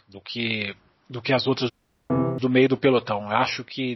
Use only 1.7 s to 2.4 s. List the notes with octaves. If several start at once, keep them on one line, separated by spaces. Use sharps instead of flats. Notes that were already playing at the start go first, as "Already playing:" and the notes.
C3 E3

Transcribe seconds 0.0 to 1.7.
do que do que as outras